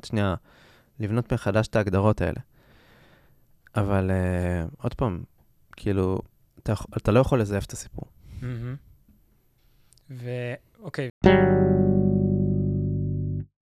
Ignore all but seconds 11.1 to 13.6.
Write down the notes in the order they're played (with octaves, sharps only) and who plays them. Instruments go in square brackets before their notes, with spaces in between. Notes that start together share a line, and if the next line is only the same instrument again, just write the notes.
[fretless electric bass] G1 F#3 G3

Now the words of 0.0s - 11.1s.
שנייה, לבנות מחדש את ההגדרות האלה. אבל uh, עוד פעם, כאילו, אתה, אתה לא יכול לזייף את הסיפור. מהמם. ואוקיי,